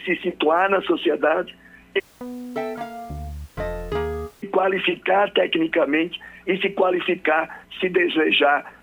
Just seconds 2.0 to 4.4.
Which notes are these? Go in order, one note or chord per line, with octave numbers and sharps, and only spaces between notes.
B3
A4 E5 G5
A#3 F5
D2
E1 F3 A4 D#5
D#2 A#3 G#4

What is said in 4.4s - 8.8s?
qualificar tecnicamente e se qualificar se desejar